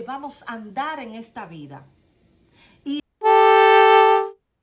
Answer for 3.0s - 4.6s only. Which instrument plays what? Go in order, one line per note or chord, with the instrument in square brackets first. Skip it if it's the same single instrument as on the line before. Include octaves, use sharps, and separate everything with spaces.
[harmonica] G4 A4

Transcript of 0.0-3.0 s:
vamos a andar en esta vida y